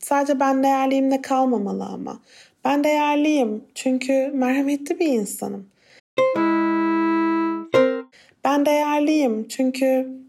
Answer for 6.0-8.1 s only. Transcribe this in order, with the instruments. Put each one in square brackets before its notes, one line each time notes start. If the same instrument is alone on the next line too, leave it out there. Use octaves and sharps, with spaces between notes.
[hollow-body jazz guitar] C5
[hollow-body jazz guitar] G#3 [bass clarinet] E4
[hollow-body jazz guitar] C4 A#4 C5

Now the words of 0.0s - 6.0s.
Sadece ben değerliyim de kalmamalı ama. Ben değerliyim çünkü merhametli bir insanım.